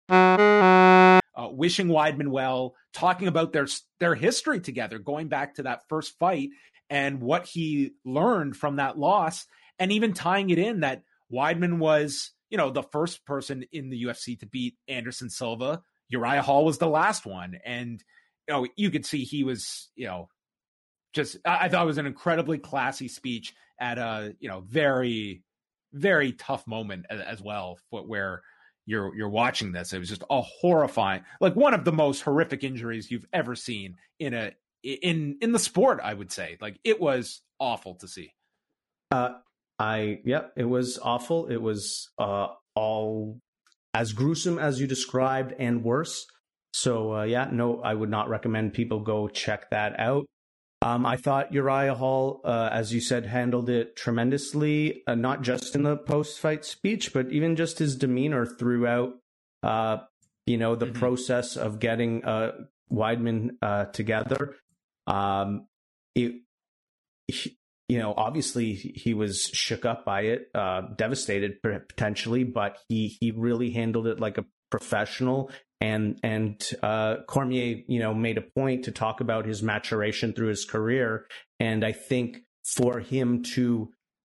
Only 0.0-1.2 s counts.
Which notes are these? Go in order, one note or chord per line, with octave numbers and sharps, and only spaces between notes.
F#3
G#3
F#3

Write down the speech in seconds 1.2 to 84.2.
Uh, wishing Weidman well, talking about their their history together, going back to that first fight and what he learned from that loss, and even tying it in that Weidman was you know, the first person in the UFC to beat Anderson Silva. Uriah Hall was the last one. And, you know, you could see he was, you know, just, I, I thought it was an incredibly classy speech at a, you know, very, very tough moment as, as well, where you're you're watching this. It was just a horrifying, like one of the most horrific injuries you've ever seen in a in in the sport. I would say, like it was awful to see. Uh, I yep, it was awful. It was uh, all as gruesome as you described and worse. So uh, yeah, no, I would not recommend people go check that out. Um, I thought Uriah Hall, uh, as you said, handled it tremendously, uh, not just in the post-fight speech, but even just his demeanor throughout. Uh, you know, the mm-hmm. process of getting uh, Weidman uh, together. Um, it, you know, obviously he was shook up by it, uh, devastated potentially, but he he really handled it like a professional. And and uh, Cormier, you know, made a point to talk about his maturation through his career, and I think for him to